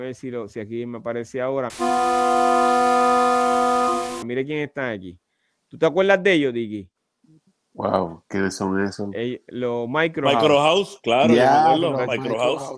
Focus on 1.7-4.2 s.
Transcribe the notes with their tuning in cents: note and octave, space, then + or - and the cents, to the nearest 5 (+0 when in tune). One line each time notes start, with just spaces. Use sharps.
B3 +0 F4 +0